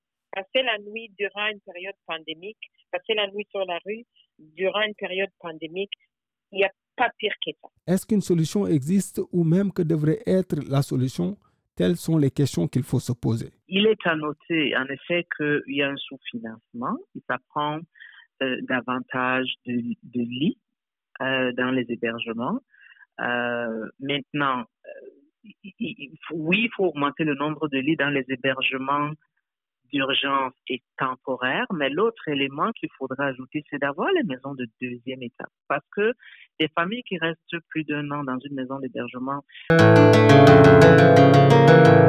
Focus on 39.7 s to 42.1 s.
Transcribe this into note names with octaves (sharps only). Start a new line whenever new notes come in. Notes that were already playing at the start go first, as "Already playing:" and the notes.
Already playing: E3
A2
D4
A3
C#3
F2
F2
E3
F3
C#3
C#3
A#3
E3
A2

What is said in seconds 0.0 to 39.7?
Passer la nuit durant une période pandémique, passer la nuit sur la rue durant une période pandémique, il n'y a pas pire que ça. Est-ce qu'une solution existe ou même que devrait être la solution? Telles sont les questions qu'il faut se poser. Il est à noter, en effet, qu'il y a un sous-financement. Ça prend euh, davantage de, de lits euh, dans les hébergements. Euh, maintenant, oui, il faut augmenter le nombre de lits dans les hébergements d'urgence et temporaire, mais l'autre élément qu'il faudra ajouter, c'est d'avoir les maisons de deuxième étape. Parce que des familles qui restent plus d'un an dans une maison d'hébergement,